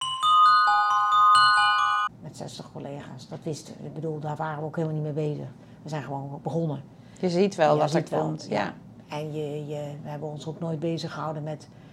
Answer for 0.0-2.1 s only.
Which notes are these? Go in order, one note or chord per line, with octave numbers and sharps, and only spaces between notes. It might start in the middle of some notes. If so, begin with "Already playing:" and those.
C6 F#7
D#6
F#6
G#5
C6
D#6
F#6 F#7
G#5
D6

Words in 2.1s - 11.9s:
Met 60 collega's. Dat wisten we. Ik bedoel, daar waren we ook helemaal niet mee bezig. We zijn gewoon begonnen. Je ziet wel wat wel, komt. ja. Ja. En je, je, we hebben ons ook nooit bezig gehouden met